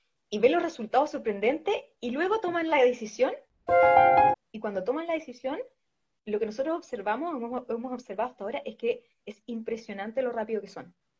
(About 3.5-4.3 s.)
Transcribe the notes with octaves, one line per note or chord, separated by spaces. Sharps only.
C5 F5
G#5
G5
G#5